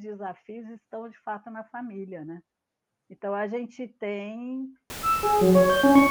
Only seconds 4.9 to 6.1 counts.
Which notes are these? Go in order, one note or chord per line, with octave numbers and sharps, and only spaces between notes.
E6
G#4
F#3
C#5
G6
C#4
C#6